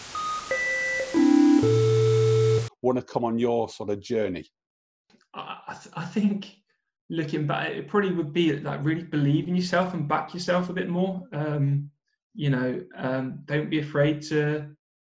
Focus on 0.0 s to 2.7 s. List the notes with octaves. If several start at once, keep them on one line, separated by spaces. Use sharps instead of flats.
D#6
C5 B6
C4 D4 E4
A#2 A4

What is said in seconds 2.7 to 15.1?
want to come on your sort of journey? I, th- I think looking back, it probably would be like really believe in yourself and back yourself a bit more. Um, you know, um, don't be afraid to